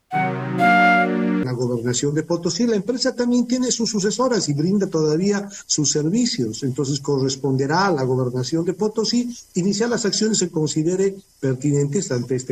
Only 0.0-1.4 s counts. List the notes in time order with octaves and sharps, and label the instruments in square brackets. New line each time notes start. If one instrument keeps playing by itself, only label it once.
[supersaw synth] C3 D#3 F#3 [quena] F#5
[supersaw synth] F#3 A#3 D4 [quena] F5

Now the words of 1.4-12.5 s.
la gobernación de Potosí, la empresa también tiene sus sucesoras y brinda todavía sus servicios. Entonces corresponderá a la gobernación de Potosí iniciar las acciones que considere pertinentes ante esta